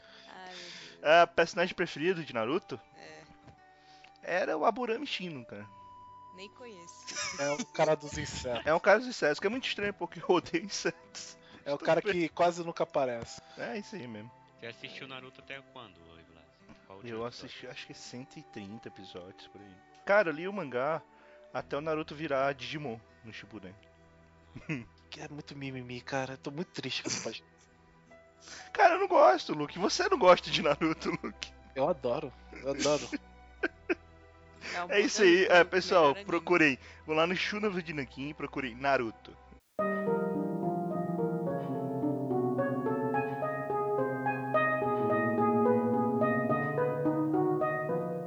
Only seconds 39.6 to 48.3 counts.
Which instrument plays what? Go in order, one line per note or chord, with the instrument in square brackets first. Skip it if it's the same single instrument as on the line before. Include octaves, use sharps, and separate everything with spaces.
[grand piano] G3 [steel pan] D#5
[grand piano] F3 [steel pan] A#4
[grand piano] E3 [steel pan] D4
[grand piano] F3 [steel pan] F4
[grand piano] F3 [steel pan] D#5
[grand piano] E3
[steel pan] A#4
[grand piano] C#3 [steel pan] C#5
[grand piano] C3
[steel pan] A4
D4
[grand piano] C3
[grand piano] B2 [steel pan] F#4
[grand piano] C#3 [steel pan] C#5
[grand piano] C3
[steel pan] A4
[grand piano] C#3 [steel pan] G#5
[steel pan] D#5
[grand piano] C#3
[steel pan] G#4
[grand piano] C3 [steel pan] C5
[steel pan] G#5
D#5
[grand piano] B2 [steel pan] G#4
[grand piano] A2
[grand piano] A#2 [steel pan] D#5
[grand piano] A#2 [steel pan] G#4
[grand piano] B2 [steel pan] B4
[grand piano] C3 [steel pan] G#4
[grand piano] C#3 [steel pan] D#5
[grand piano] D3 [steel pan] D#5
[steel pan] B4
[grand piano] D3
[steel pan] D#4
[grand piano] D#3 [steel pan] F#4
[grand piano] D#3 [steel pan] D#5
[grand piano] F3 [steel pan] B4